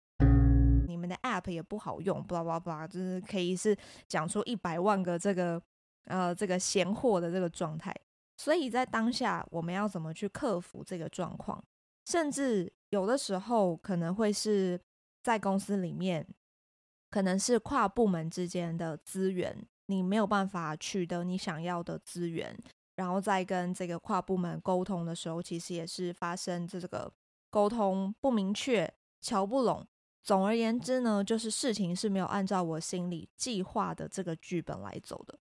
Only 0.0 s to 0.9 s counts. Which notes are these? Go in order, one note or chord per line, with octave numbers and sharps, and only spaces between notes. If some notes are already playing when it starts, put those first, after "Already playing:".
A#1 C#3